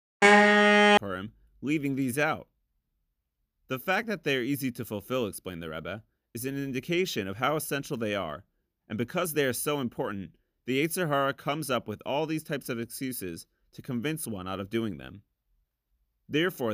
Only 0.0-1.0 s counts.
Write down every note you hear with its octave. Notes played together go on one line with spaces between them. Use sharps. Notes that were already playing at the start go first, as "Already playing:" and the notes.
G#3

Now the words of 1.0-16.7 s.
Purim leaving these out. The fact that they are easy to fulfill, explained the Rebbe, is an indication of how essential they are, and because they are so important, the Yetzer Hara comes up with all these types of excuses to convince one out of doing them. Therefore,